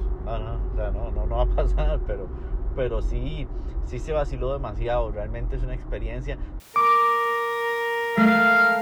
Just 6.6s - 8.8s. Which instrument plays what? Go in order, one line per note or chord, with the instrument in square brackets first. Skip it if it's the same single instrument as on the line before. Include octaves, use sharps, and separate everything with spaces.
[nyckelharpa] A#4 [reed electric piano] D6
[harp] A3 [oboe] F5